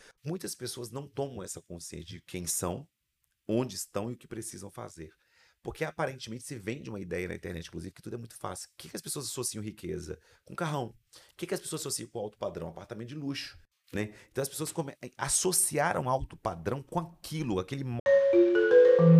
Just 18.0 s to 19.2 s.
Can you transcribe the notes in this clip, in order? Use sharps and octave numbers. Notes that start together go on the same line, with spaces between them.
C#5
F4
A4
B4
C5
E3